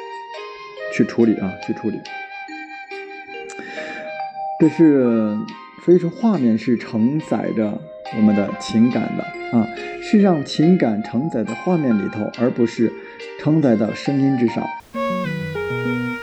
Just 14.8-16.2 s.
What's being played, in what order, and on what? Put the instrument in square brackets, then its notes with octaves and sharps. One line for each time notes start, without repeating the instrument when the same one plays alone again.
[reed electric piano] A#3 [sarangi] C#5
[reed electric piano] F#3
[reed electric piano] D#3 [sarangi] B4
[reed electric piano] F#2
[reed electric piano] G#4 [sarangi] A#4
[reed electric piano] B2
B3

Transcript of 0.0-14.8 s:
去处理啊，去处理。这是。所以说，画面是承载着我们的情感的啊，是让情感承载在画面里头，而不是承载到声音之上